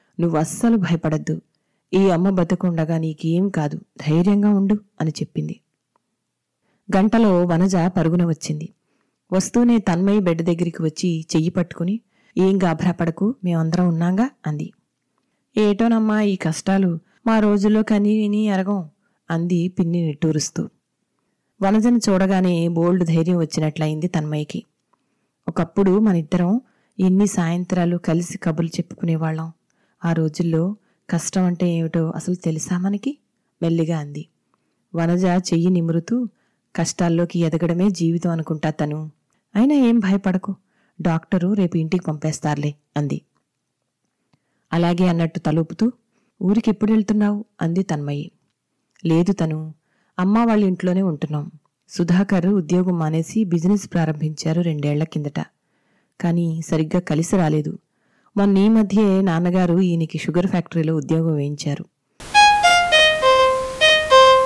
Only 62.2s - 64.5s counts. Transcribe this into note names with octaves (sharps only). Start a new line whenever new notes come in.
G#5
F5
D#5
C5
D#5
C5